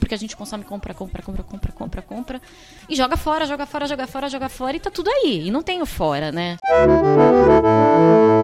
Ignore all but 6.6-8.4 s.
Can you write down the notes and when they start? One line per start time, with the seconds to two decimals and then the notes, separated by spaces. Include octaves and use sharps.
6.64 G5
6.70 D2 B4 E5
6.85 E4
7.01 D3 G4
7.16 B3 E4 A4
7.31 D2 G4
7.40 B4
7.46 E4 A4
7.62 A2 E4 A4
7.76 D4
7.92 E3
8.07 A3
8.22 A2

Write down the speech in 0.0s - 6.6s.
porque a gente consome, compra, compra, compra, compra, compra, compra, e joga fora, joga fora, joga fora, joga fora, e tá tudo aí. E não tem o fora, né?